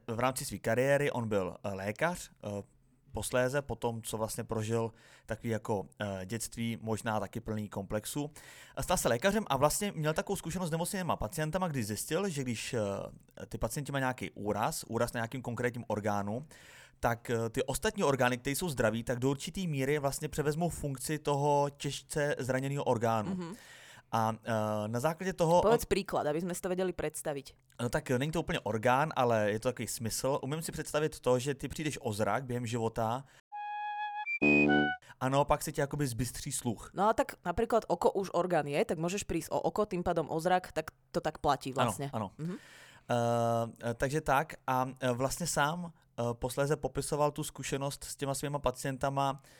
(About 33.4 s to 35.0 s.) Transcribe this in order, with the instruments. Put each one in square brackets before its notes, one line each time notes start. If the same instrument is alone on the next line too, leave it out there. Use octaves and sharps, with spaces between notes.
[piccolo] G#5
D7
[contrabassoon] D2 [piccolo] D#7
[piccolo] F#5